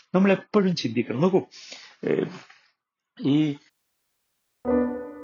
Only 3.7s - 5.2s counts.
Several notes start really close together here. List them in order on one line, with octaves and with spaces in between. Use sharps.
B3 B4 D4